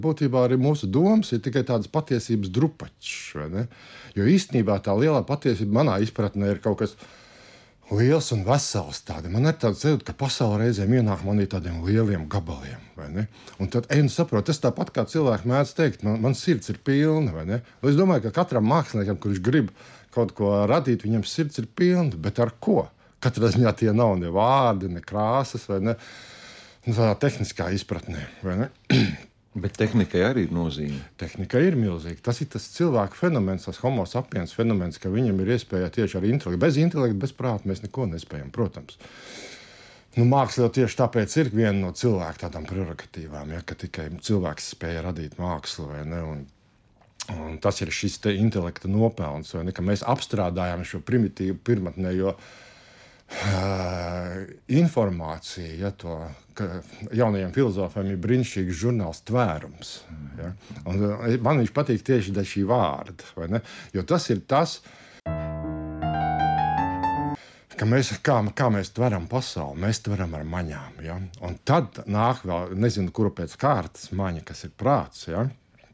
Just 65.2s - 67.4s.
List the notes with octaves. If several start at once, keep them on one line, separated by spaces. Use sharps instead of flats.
D#2 E5
D#3
D#2 F5
G5
F#5
D#3 G5
G#5
F#2 A5
A5
D3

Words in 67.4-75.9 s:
ka mēs, kā, kā mēs tveram pasauli, mēs tveram ar maņām. Ja? Un tad nāk vēl, nezinu, kuru pēc kārtas maņa, kas ir prāts, ja?